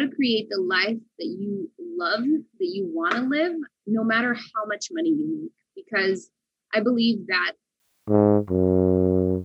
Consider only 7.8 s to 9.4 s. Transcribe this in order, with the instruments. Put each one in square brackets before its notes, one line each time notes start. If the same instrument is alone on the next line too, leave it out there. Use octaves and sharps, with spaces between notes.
[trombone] G#2
F#2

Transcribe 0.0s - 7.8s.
to create the life that you love, that you want to live, no matter how much money you make. Because I believe that